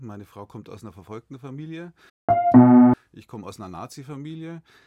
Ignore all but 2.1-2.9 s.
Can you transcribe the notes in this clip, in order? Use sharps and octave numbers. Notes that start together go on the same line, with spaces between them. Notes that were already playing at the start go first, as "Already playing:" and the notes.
F5
B2